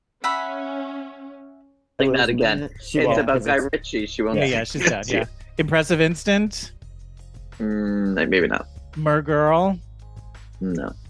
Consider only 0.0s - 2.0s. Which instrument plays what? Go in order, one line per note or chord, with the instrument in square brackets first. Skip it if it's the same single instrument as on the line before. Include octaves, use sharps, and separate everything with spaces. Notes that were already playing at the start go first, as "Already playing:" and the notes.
[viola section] C#4 [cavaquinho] E5 F#5 B5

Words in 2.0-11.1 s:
sing that again. meant- it's won't, about 'cause Guy Ritchie. She won't. yeah, sing yeah, she's it. done. Yeah. Impressive Instant, Mm, maybe not. Mer Girl. No.